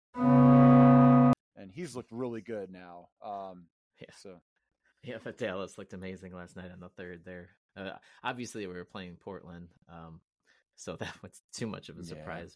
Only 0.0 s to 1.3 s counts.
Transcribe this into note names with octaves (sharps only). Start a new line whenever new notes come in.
C#3 B3